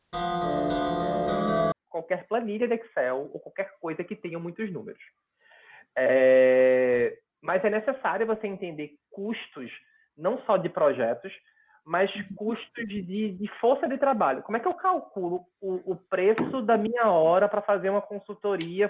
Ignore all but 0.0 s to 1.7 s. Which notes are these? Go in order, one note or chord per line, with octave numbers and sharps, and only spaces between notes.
F3 B3
D2
F3 B3
D2
E3 G#3
A3
E3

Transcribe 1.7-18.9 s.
qualquer planilha de Excel ou qualquer coisa que tenha muitos números. É, mas é necessário você entender custos, não só de projetos, mas custos de, de, força de trabalho. Como é que eu calculo o, o preço da minha hora para fazer uma consultoria